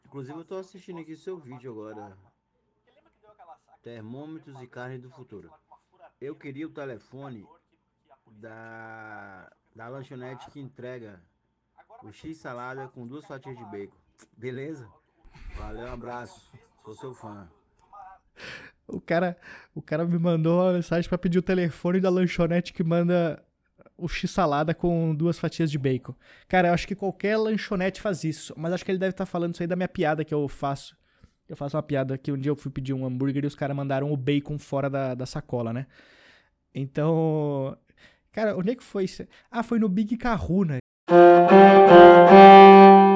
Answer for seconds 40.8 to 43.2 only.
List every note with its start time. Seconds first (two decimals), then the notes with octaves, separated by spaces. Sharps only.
41.10 F3
41.49 G3
41.88 F3
42.28 G3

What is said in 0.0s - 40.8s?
inclusive, eu tô assistindo aqui seu vídeo agora. Termômetros e carne do futuro. Eu queria o telefone da, da lanchonete que entrega o X salada com duas fatias de bacon. Beleza? Valeu, um abraço. Sou seu fã. O cara, o cara me mandou uma mensagem para pedir o telefone da lanchonete que manda o x-salada com duas fatias de bacon. Cara, eu acho que qualquer lanchonete faz isso, mas acho que ele deve estar tá falando isso aí da minha piada que eu faço. Eu faço uma piada que um dia eu fui pedir um hambúrguer e os caras mandaram o bacon fora da, da sacola, né? Então, Cara, onde é que foi isso? Ah, foi no Big Kahuna